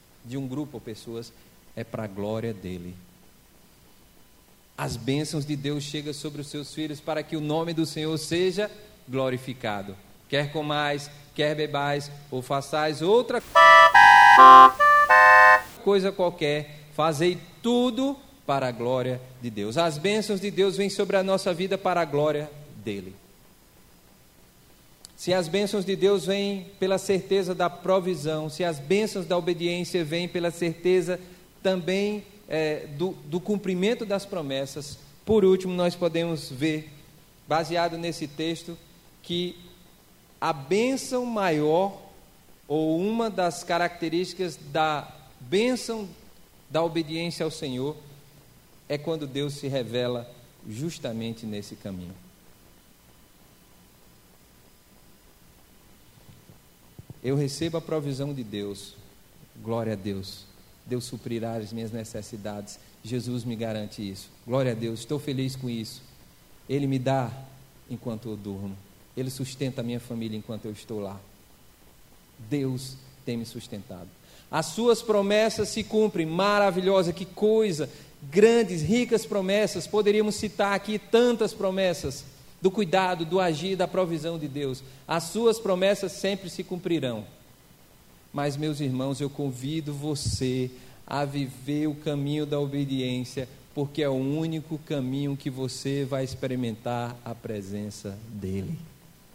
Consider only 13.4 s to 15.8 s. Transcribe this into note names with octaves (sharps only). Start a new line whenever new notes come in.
D5 E5 B5
G5 G#5 A#5 B5
C4 F4 G4
D5
C5 D#5 F#5 A5